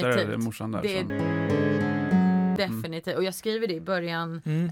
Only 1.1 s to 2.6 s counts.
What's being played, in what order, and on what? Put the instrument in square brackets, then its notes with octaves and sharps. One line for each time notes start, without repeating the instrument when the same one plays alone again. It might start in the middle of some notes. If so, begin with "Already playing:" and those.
Already playing: [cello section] G#2 G#3 C#4 G#4
[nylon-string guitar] E3
D3
D3
F#3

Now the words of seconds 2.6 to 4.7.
definitivt, och jag skriver det i början, Mm.